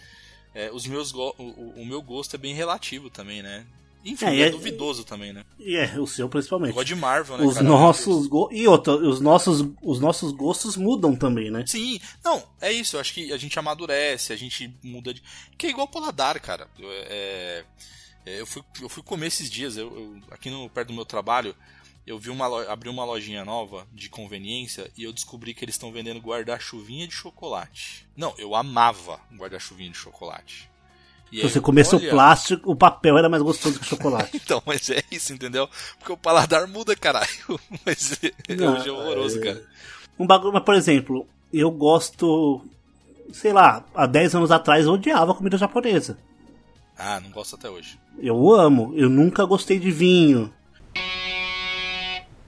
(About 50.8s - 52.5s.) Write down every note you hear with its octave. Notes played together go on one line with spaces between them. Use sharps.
F#4 C#5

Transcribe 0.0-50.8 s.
É, os meus o- o meu gosto é bem relativo também, né? Enfim, É, é, é- duvidoso também, né? E é, o seu principalmente. Gosto de Marvel, né? Os cara? nossos go... E outra, os nossos, os nossos gostos mudam também, né? Sim, não, é isso. Eu acho que a gente amadurece, a gente muda de. Que é igual paladar, cara. Eu, é, é, eu, fui, eu fui comer esses dias, eu, eu- aqui no, perto do meu trabalho, eu vi uma abri uma lojinha nova de conveniência e eu descobri que eles estão vendendo guarda-chuvinha de chocolate. Não, eu amava guarda-chuvinha de chocolate. E Se aí você comesse olha, o plástico, o papel era mais gostoso que o chocolate. Então, mas é isso, entendeu? Porque o paladar muda, caralho. Mas Não, hoje é horroroso, é- cara. Um bagulho, mas por exemplo, eu gosto. Sei lá, há 10 anos atrás eu odiava comida japonesa. Ah, não gosto até hoje. Eu amo. Eu nunca gostei de vinho.